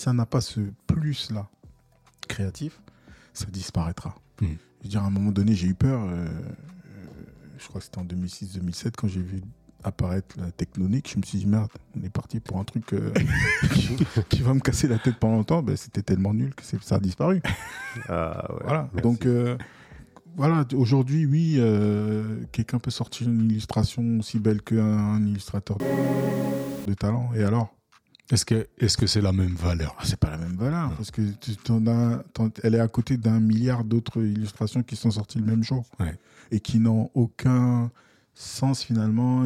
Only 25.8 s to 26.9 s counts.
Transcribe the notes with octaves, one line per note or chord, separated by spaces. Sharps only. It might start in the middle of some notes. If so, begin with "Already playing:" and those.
Already playing: C3 F3 G#3 C#4